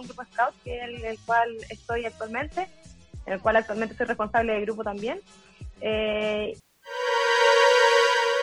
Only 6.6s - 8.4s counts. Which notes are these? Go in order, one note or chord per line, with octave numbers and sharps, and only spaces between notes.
A#4 B4 C#5 A#5 B5 G6